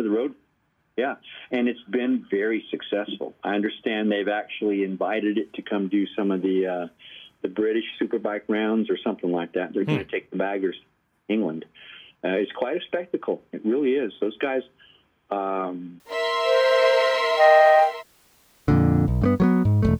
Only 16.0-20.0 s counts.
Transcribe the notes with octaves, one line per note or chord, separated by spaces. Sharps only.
A#4 E5 C6
C5
D#5 G5
F2 A#2 D3
B1
G2 A3 B3
F#3 A3 B3
G#2
E1 F2 A3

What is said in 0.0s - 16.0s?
the road. Yeah, and it's been very successful. I understand they've actually invited it to come do some of the uh, the British Superbike rounds or something like that. They're going to take the baggers England. Uh, it's quite a spectacle. It really is. Those guys, um,